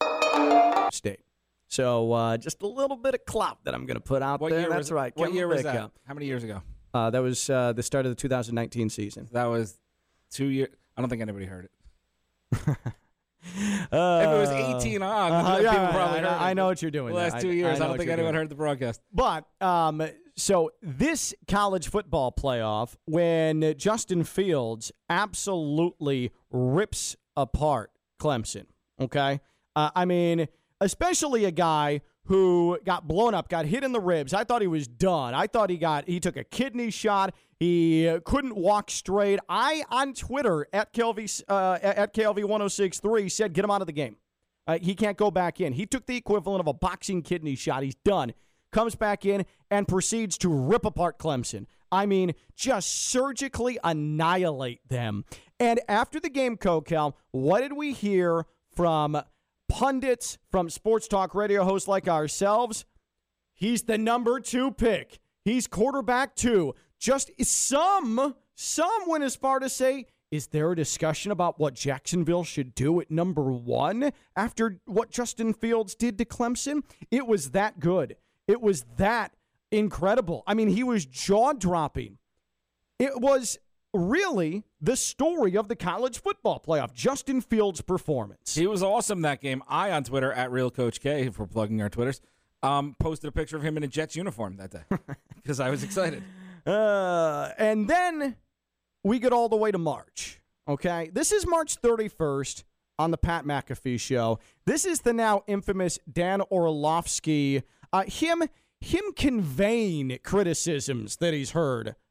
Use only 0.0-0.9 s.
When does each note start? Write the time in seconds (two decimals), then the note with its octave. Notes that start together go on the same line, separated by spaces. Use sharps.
0.01 D#5
0.22 D#5
0.33 D3 D4
0.51 F5
0.72 F#3 G4